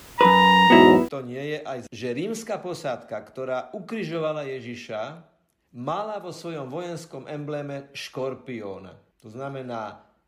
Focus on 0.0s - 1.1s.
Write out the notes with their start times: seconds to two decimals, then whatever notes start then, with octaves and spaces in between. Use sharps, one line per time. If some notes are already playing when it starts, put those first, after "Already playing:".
0.21 F#2 B4 A#5
0.70 E2 G#2 F#3 B3 E4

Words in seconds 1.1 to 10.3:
to nie je aj, že rímska posádka, ktorá ukrižovala Ježiša, mala vo svojom vojenskom embléme škorpióna. To znamená,